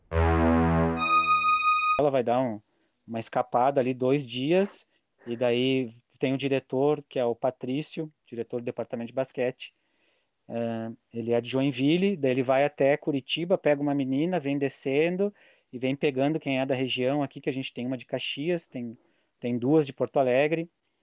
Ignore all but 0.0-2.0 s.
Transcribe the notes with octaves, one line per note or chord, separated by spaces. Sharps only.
E2
D#6